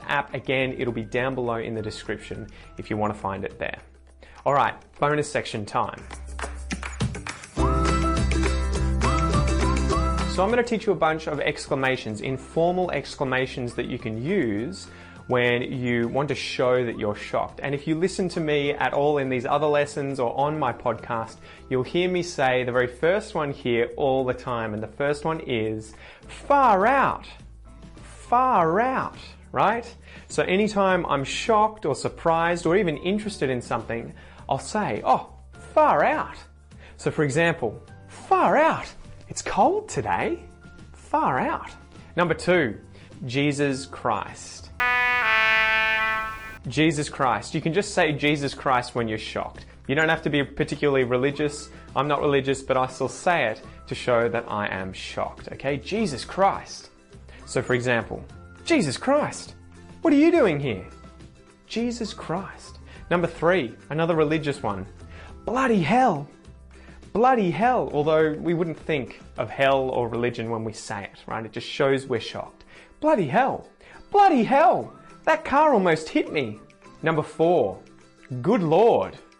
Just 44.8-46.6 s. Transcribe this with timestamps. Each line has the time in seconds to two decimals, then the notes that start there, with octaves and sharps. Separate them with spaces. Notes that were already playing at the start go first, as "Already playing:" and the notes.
Already playing: B3
45.22 A3